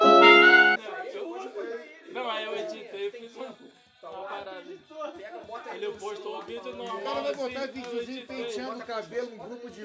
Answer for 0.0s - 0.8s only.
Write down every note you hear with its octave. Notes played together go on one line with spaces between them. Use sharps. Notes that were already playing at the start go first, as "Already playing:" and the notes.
G#3 C#4 F4 G#4 E5
A#4 F5
F#5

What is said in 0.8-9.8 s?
né? Eu- Não, aí eu editei e fiz uma, uma parada. Pega, bota Ele postou um vídeo O normal. cara vai assim, botar eu videozinho penteando o cabelo, um grupo de